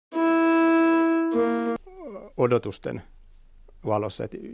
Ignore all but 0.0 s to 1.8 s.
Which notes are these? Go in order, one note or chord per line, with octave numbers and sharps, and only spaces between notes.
E4
A#3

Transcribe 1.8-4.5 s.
odotusten valossa, että